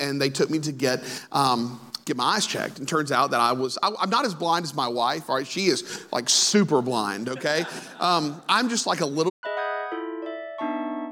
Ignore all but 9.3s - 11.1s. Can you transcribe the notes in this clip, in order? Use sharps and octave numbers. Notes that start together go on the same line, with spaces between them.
G#4 D#5 E5 B5 F#6
F#5 B5 D#6 G6 G#6
E4 F4 A4
D5 E5
B3 D4 D#4 E5 A5 C#6